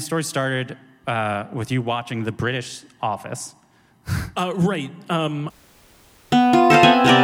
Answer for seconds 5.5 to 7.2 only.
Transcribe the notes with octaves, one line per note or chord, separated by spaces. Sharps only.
B3
F4
A4 C5 D#5 F5
B3 C4 E5 G#5
C3 B3 A#4 D5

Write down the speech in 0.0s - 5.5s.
story started uh, with you watching The British Office. Uh, right. Um,